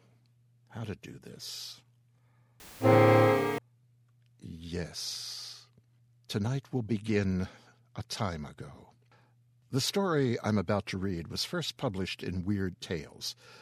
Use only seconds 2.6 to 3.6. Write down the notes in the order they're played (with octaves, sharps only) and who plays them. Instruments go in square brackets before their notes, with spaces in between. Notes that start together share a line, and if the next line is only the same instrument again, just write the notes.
[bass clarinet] A2 [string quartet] D3 A#3 [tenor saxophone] C4 [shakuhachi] G#4